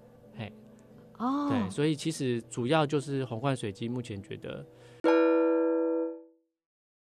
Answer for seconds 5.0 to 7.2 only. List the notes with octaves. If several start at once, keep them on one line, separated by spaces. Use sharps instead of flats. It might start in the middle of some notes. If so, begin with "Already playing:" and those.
E4 B4 D5 A5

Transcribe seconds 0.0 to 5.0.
嘿，哦，对，所以其实主要就是红冠水鸡目前觉得